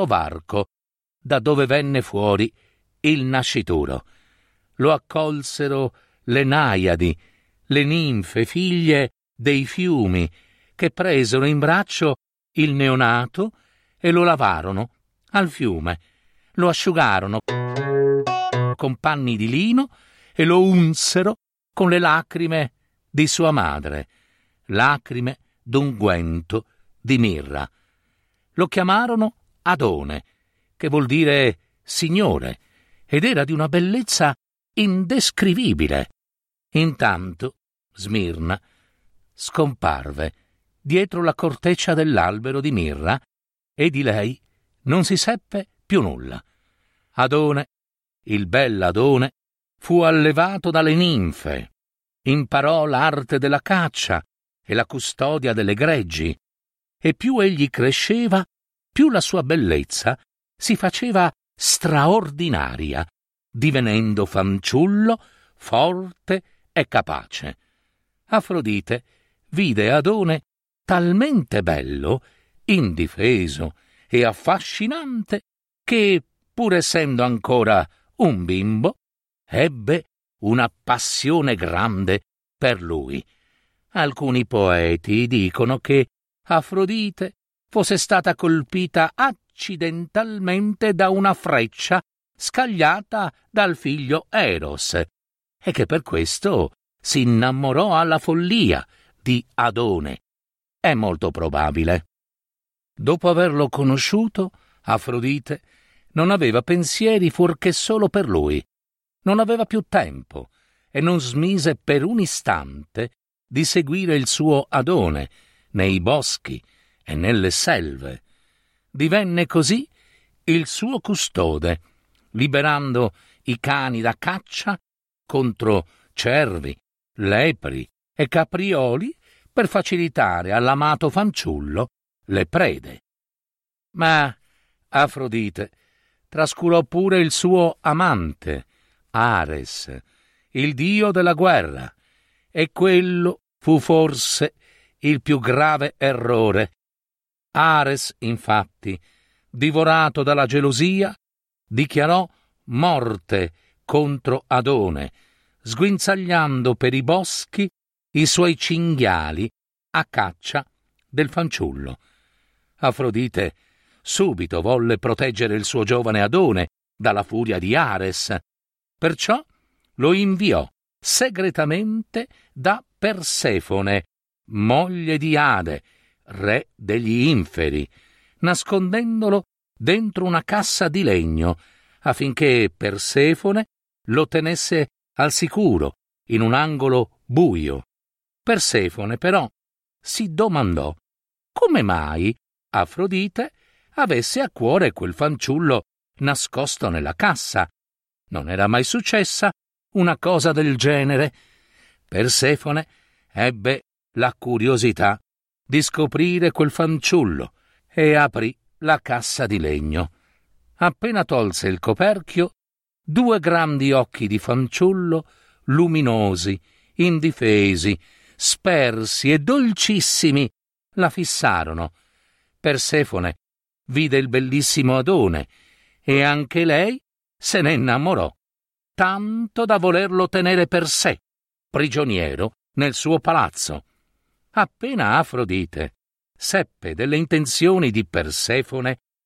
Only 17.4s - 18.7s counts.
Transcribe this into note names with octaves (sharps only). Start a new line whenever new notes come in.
B2
C#3
F#4
B2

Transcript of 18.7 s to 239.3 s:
con panni di lino e lo unsero con le lacrime di sua madre, lacrime d'unguento di mirra. Lo chiamarono Adone, che vuol dire signore, ed era di una bellezza indescrivibile. Intanto Smirna scomparve dietro la corteccia dell'albero di mirra e di lei non si seppe più nulla. Adone, il bell'Adone, fu allevato dalle ninfe, imparò l'arte della caccia e la custodia delle greggi, e più egli cresceva, più la sua bellezza si faceva straordinaria, divenendo fanciullo forte e capace. Afrodite vide Adone talmente bello, indifeso e affascinante che, pur essendo ancora un bimbo, ebbe una passione grande per lui. Alcuni poeti dicono che Afrodite fosse stata colpita accidentalmente da una freccia scagliata dal figlio Eros e che per questo si innamorò alla follia di Adone. È molto probabile. Dopo averlo conosciuto, Afrodite non aveva pensieri fuorché solo per lui. Non aveva più tempo e non smise per un istante di seguire il suo Adone nei boschi e nelle selve. Divenne così il suo custode, liberando i cani da caccia contro cervi, lepri e caprioli per facilitare all'amato fanciullo le prede. Ma Afrodite trascurò pure il suo amante, Ares, il dio della guerra, e quello fu forse il più grave errore. Ares, infatti, divorato dalla gelosia, dichiarò morte contro Adone, sguinzagliando per i boschi i suoi cinghiali a caccia del fanciullo. Afrodite subito volle proteggere il suo giovane Adone dalla furia di Ares, perciò lo inviò segretamente da Persefone, moglie di Ade, re degli inferi, nascondendolo dentro una cassa di legno, affinché Persefone lo tenesse al sicuro in un angolo buio. Persefone, però, si domandò come mai Afrodite avesse a cuore quel fanciullo nascosto nella cassa. Non era mai successa una cosa del genere. Persefone ebbe la curiosità di scoprire quel fanciullo e aprì la cassa di legno. Appena tolse il coperchio, due grandi occhi di fanciullo, luminosi, indifesi, spersi e dolcissimi, la fissarono. Persefone vide il bellissimo Adone e anche lei se ne innamorò, tanto da volerlo tenere per sé, prigioniero nel suo palazzo. Appena Afrodite seppe delle intenzioni di Persefone,